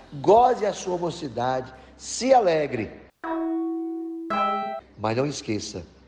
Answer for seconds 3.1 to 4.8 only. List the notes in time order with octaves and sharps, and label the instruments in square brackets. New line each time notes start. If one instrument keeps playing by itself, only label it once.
[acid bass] E4 [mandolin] F#4
[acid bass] G#3 [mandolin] E5 G5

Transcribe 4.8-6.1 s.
mas não esqueça